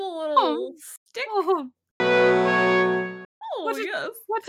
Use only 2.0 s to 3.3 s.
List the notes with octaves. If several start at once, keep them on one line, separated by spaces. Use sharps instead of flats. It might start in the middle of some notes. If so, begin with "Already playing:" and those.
Already playing: B2 F#3 A3 B4
C#5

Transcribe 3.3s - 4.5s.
Oh, what a- yes. what